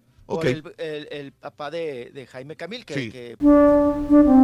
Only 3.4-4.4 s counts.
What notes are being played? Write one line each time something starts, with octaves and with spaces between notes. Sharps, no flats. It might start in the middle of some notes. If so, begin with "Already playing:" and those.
D4
D4
C4